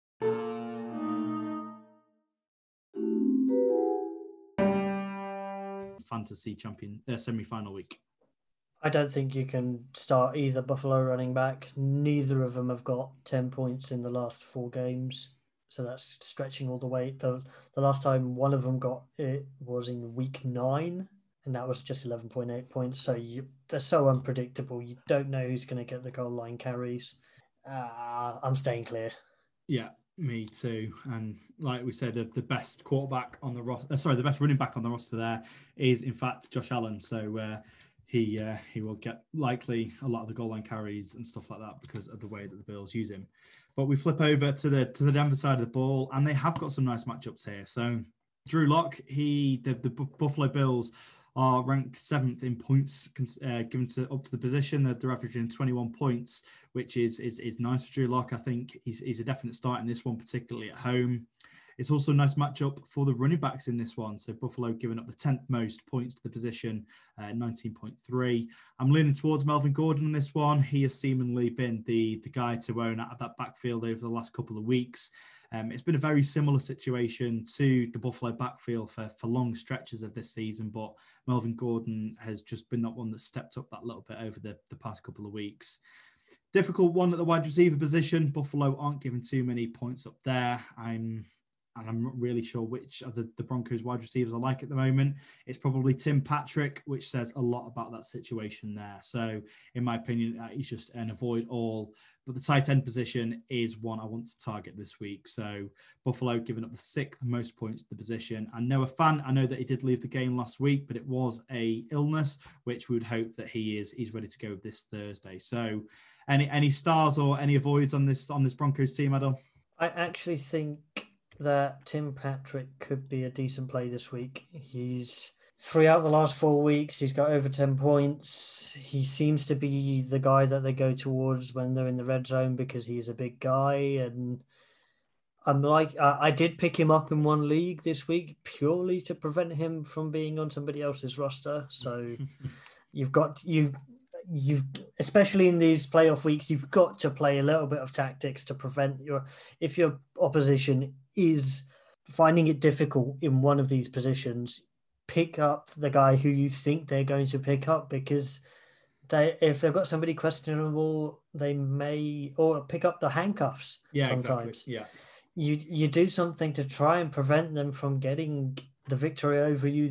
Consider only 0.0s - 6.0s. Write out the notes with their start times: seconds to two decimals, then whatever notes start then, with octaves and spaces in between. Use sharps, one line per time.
0.22 A#2 A4
0.92 A3 D#4
2.94 A3 C#4 D4 E4 F#4 G4
3.13 C4
3.48 F#4 G4 B4 A#5
3.68 E4 G4 G#4 F#5 G#5
4.58 G3